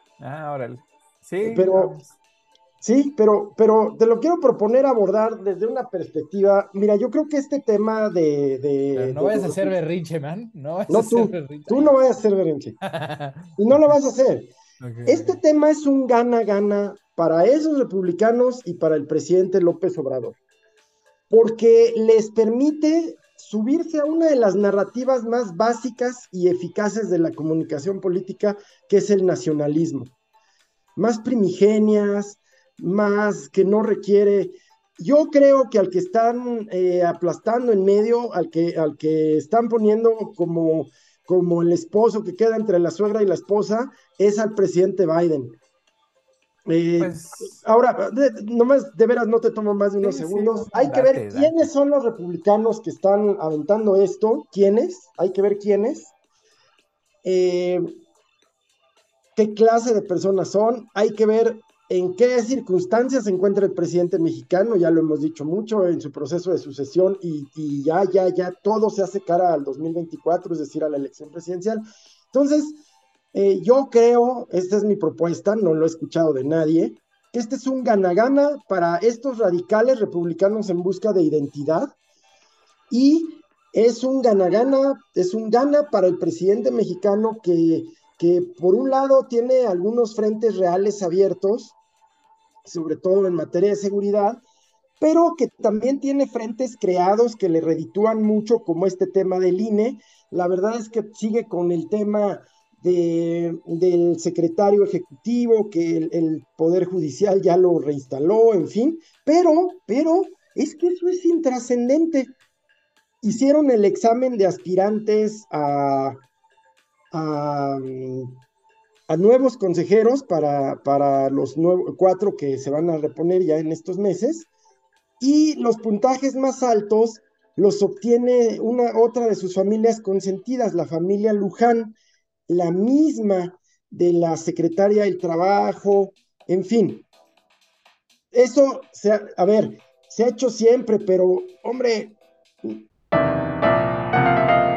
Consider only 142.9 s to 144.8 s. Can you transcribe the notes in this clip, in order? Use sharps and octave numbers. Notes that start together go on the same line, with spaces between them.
F#1 E2 C3 D#3 D5 E5
C2 A#2 F3 D5 E5
C#2 C3 F3 A#3 F#5
F5
E5
D#5 F5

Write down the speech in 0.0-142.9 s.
Ah, órale. Sí, pero, sí, pero, pero te lo quiero proponer abordar desde una perspectiva. Mira, yo creo que este tema de. no vayas a hacer berrinche, man. No, vayas a hacer berrinche. Tú no vayas a hacer berrinche. y no lo vas a hacer. este tema es un gana-gana para esos republicanos y para el presidente López Obrador. Porque les permite subirse a una de las narrativas más básicas y eficaces de la comunicación política, que es el nacionalismo más primigenias, más que no requiere. Yo creo que al que están eh, aplastando en medio, al que, al que están poniendo como, como el esposo que queda entre la suegra y la esposa, es al presidente Biden. Eh, pues ahora, de, nomás de veras no te tomo más de unos segundos. Hay que ver quiénes son los republicanos que están aventando esto, quiénes, hay que ver quiénes. Eh, qué clase de personas son, hay que ver en qué circunstancias se encuentra el presidente mexicano, ya lo hemos dicho mucho en su proceso de sucesión y, ya, ya, ya todo se hace cara al 2024, es decir, a la elección presidencial. Entonces, eh, yo creo, esta es mi propuesta, no lo he escuchado de nadie, que este es un gana-gana para estos radicales republicanos en busca de identidad y es un gana-gana, es un gana para el presidente mexicano que que por un lado tiene algunos frentes reales abiertos, sobre todo en materia de seguridad, pero que también tiene frentes creados que le reditúan mucho, como este tema del INE. La verdad es que sigue con el tema del secretario ejecutivo, que el, Poder Judicial ya lo reinstaló, en fin, pero, pero, es que eso es intrascendente. Hicieron el examen de aspirantes a, nuevos consejeros para, para los cuatro que se van a reponer ya en estos meses. Y los puntajes más altos los obtiene una otra de sus familias consentidas, la familia Luján, la misma de la secretaria del Trabajo, en fin. Eso, se a ver, se ha hecho siempre, pero hombre,